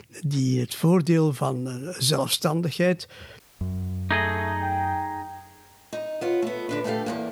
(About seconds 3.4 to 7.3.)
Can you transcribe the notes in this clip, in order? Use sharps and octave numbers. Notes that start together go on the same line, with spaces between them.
F#2
A3 D#4 G#4 D#5
G5
D#4
B3 F4 C#5
A3 B3
D3 D4 B4
A3 B3 E4 G4 A4 F5
E2 G2 A#3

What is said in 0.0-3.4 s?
die het voordeel van zelfstandigheid